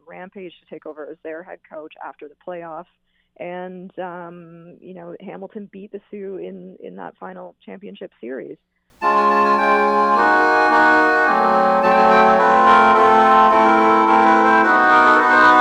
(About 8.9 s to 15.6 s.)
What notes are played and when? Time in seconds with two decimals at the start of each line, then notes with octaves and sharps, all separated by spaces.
9.02 G#3 C#4 F4 A5
9.16 G#5
9.30 A5
9.45 G#5
9.58 G#3 C#4 F4 G5
9.87 G#5
10.14 A#3 D#4 F#4 G#5
10.70 A#3 D#4 F#4
11.26 F#3 A3 C4 G#5
11.83 F#3 A3 C4 A5
11.90 G5
11.97 G#5
12.11 G5
12.25 C#5
12.39 A3 C4 F4 B4
12.66 A#4
12.94 A3 C4 F4 A4
13.51 A3 C4 E4 A4
13.65 A#4
13.78 A4
14.06 A3 C4 E4 A#4
14.25 B4
14.44 C5
14.63 B3 D#4 F#4 B4
14.91 A#4
15.05 A4
15.19 B3 D#4 F#4 B4
15.30 C5
15.42 B4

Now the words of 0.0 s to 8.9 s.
Rampage to take over as their head coach after the playoffs. And um, you know, Hamilton beat the Soo in in that final championship series.